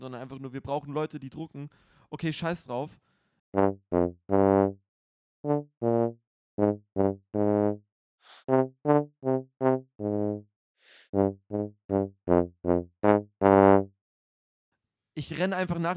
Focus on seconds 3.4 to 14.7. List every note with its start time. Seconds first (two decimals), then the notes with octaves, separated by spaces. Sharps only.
3.55 G2
3.92 F2
4.31 G2
5.45 D3
5.83 A#2
6.58 G#2
6.97 G2
7.35 G#2
8.49 C3
8.86 D3
9.24 C3
9.62 C3
10.00 G#2
11.14 G2
11.52 G#2
11.90 G2
12.28 F2
12.65 F2
13.04 G#2
13.42 G2